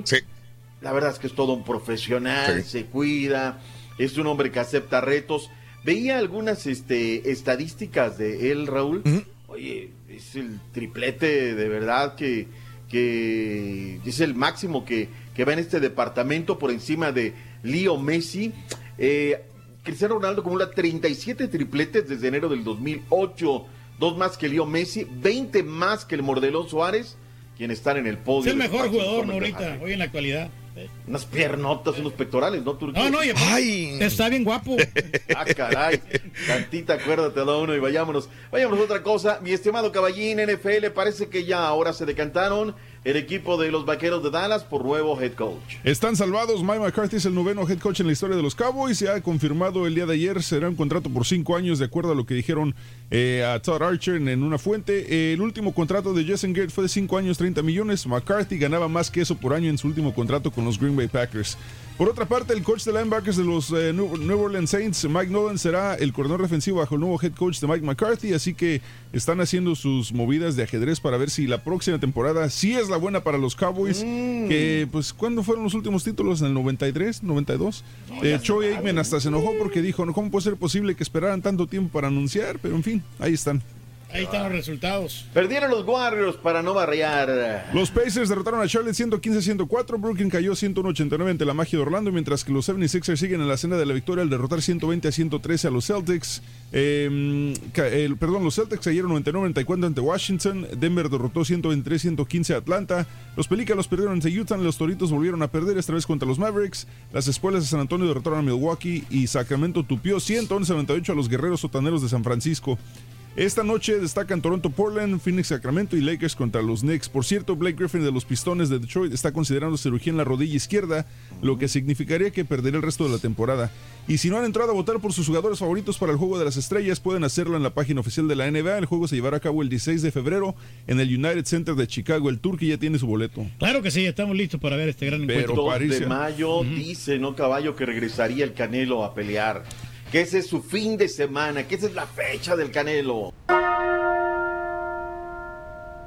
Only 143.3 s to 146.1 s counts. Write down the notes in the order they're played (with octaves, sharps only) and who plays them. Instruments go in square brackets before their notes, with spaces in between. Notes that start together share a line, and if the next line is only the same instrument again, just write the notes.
[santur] F4 D#5 A#5